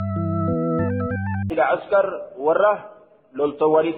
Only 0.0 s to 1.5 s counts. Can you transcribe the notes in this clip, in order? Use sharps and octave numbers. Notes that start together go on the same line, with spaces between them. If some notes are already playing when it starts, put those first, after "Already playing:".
Already playing: G2 E5
E3
B3
G2 A5
G5
E5
G2 G5
A5
G5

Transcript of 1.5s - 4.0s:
العسكر ورة لولتوانيت